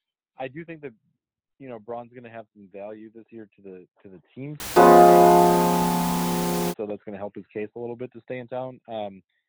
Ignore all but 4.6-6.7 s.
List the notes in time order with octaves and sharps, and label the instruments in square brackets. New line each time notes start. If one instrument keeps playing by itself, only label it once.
[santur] F3 G#3 B3 C#4